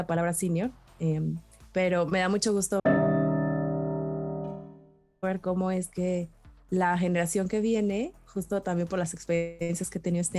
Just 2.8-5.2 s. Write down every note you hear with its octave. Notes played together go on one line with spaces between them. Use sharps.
C2 D#3 C#4 D#5 E5 A6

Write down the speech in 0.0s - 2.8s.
la palabra senior, em, pero me da mucho gusto